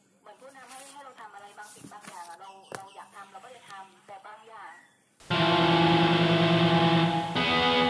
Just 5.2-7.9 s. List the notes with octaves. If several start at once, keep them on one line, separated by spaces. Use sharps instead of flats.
E3 F3
B3 G#4